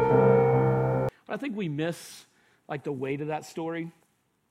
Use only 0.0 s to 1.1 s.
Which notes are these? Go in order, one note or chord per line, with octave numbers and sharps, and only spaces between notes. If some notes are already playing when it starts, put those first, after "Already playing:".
Already playing: C2 A4 A#4
C3 G3
C2
C3